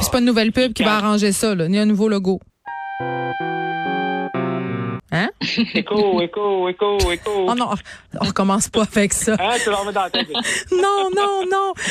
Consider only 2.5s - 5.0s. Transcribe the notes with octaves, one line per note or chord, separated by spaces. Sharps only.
G5 A#5
C3 F4 B4
E3 F#4
F#3 C#4 G#4
C3 F#3 F4 E5
A#2